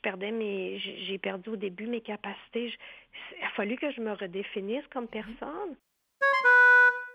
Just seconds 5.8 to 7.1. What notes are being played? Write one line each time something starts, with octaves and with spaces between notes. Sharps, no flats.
C#5
C6
B4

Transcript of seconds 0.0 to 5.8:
perdais mes, j'ai perdu au début mes capacités. il a fallu que je me redéfinisse comme mhm. personne.